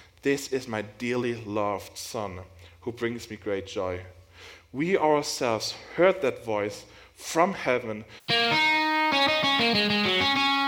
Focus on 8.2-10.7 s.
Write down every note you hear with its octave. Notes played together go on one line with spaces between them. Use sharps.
A#3
D#4
C#4
D#4
C#4
A#3
G#3
G#3
F#3
C#4
C#4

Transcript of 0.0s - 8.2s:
This is my dearly loved Son, who brings me great joy. We ourselves heard that voice from heaven